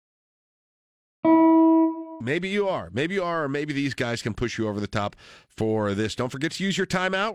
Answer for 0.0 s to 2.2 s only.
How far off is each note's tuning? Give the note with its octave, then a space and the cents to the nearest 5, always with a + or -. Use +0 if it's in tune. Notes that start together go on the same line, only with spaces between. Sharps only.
E4 -25